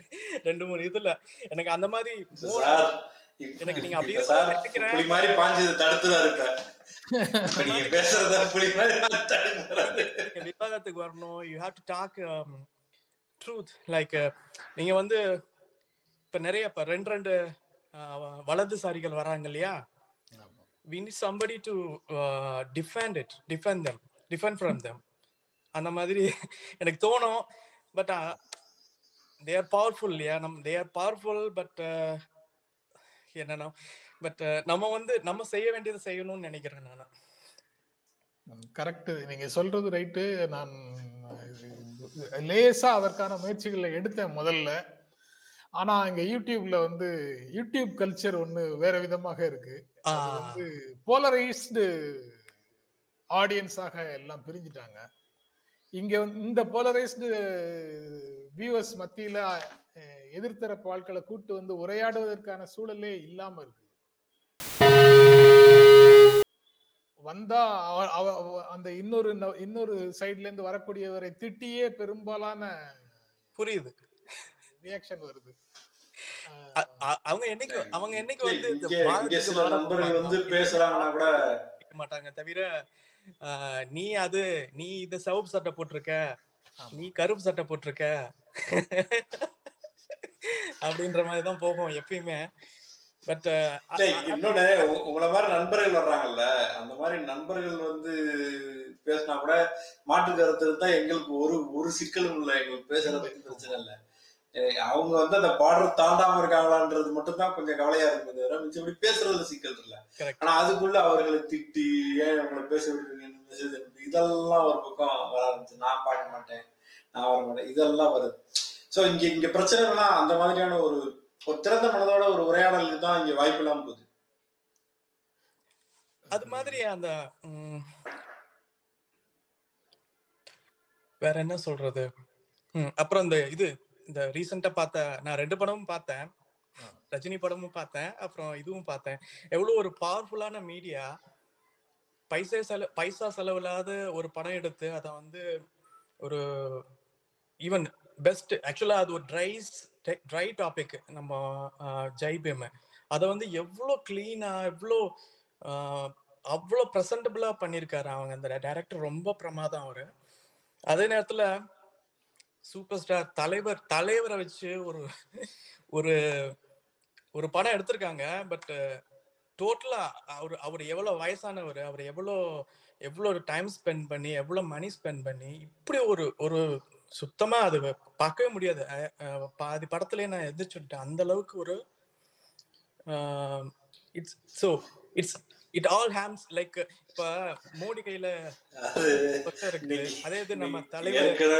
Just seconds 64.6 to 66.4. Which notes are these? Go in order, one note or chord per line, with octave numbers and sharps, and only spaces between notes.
G#4 F5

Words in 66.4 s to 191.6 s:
வந்தா அவ- அவ- அவ- அந்த இன்னொரு இன்னொரு சைடுல இருந்து வரக்கூடியவரை திட்டியே பெரும்பாலான புரியுது. ரியாக்ஷன் வருது. அவங்க என்னைக்கு அவங்க என்னைக்கு வந்து வந்து பேசுறாங்கன்னா கூட கேட்க மாட்டாங்க தவிர ஆஹ், நீ அது நீ இந்த சிவப்பு சட்டை போட்டிருக்க நீ கருப்பு சட்டை போட்டிருக்க? அப்படின்ற மாதிரி தான் போகும் எப்பயுமே. பட் இன்னொன்னு உ- உங்களை மாதிரி நண்பர்கள் வர்றாங்கல்ல அந்த மாதிரி நண்பர்கள் வந்து பேசினா கூட மாற்று கருத்து இருந்தா எங்களுக்கு ஒரு ஒரு சிக்கலும் இல்லை எங்களுக்கு பேசுறத பத்தி பிரச்சனை இல்லை. அவங்க வந்து அந்த பார்டர் தாண்டாம இருக்காங்களான்றது மட்டும் தான் கொஞ்சம் கவலையா இருக்குது தவிர மிச்சபடி பேசுறதுல சிக்கல் இல்ல. ஆனா அதுக்குள்ள அவர்களை திட்டி ஏன் உங்களை பேச விடுறீங்கன்னு அனுப்பி, இதெல்லாம் ஒரு பக்கம் வர ஆரம்பிச்சு நான் பார்க்க மாட்டேன். நான் வர மாட்டேன். இதெல்லாம் வருது. சோ இங்க இங்க பிரச்சனைகள்லாம் அந்த மாதிரியான ஒரு ஒரு திறந்த மனதோட ஒரு உரையாடலுக்கு தான் இங்க வாய்ப்பு இல்லாம போகுது. அது மாதிரி அந்த வேற என்ன சொல்றது? அப்புறம் இந்த இது இந்த ரீசெண்டா பார்த்த நான் ரெண்டு படமும் பார்த்தேன். ரஜினி படமும் பார்த்தேன். அப்புறம் இதுவும் பார்த்தேன். எவ்வளவு ஒரு பவர்ஃபுல்லான மீடியா பைசா செலவு பைசா செலவில்லாத ஒரு படம் எடுத்து அதை வந்து ஒரு ஈவன் பெஸ்ட் ஆக்சுவலா அது ஒரு ட்ரைஸ் ட்ரை டாபிக் நம்ம ஜெய்பேம். அதை வந்து எவ்வளோ கிளீனா எவ்வளோ அவ்வளோ ப்ரெசன்டபுளா பண்ணியிருக்காரு அவங்க. அந்த டேரக்டர் ரொம்ப பிரமாதம் அவரு. அதே நேரத்துல சூப்பர் ஸ்டார் தலைவர் தலைவரை வச்சு ஒரு ஒரு ஒரு படம் எடுத்திருக்காங்க. பட் டோட்டலா அவர் அவர் எவ்வளோ வயசானவர் அவர் எவ்வளோ எவ்வளோ டைம் ஸ்பெண்ட் பண்ணி எவ்வளோ மணி ஸ்பெண்ட் பண்ணி இப்படி ஒரு ஒரு சுத்தமா அது பார்க்கவே முடியாது. பாதி படத்துலயே நான் எதிர்ச்சுட்டேன் அந்த அளவுக்கு ஒரு it's so it's it all hems like இப்ப மோடி கையில இன்னைக்கு- அதே இது நம்ம தலைவர்